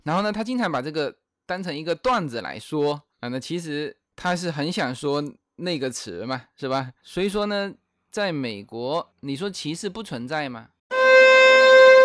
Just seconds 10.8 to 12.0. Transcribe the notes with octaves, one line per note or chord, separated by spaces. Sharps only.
C5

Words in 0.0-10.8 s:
然后呢，他经常把这个当成一个段子来说啊，那其实他是很想说。那个词嘛，是吧？所以说呢，在美国，你说歧视不存在吗？